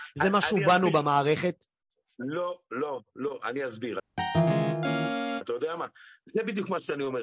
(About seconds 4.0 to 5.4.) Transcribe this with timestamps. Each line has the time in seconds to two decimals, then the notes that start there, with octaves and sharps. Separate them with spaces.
4.18 F#5 G5 A#5 G6
4.34 D#3 E3 F4
4.47 C#3 G#3
4.83 A#3 C#4 F5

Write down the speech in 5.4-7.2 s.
אתה יודע מה? זה בדיוק מה שאני אומר.